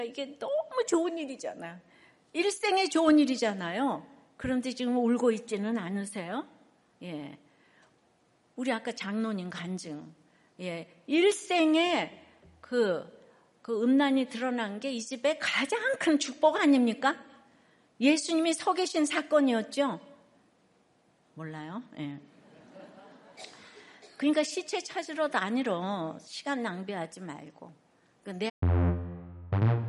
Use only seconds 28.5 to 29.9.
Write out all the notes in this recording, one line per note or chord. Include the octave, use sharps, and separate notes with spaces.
F2
G2
A2
A#2